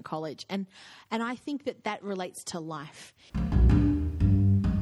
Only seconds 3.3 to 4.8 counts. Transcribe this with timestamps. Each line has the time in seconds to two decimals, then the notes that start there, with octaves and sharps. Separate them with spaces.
3.34 D#2 A#3
3.52 B1 A2
3.69 D#2 D4
4.20 G2
4.64 D#3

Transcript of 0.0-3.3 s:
college. And, and I think that that relates to life.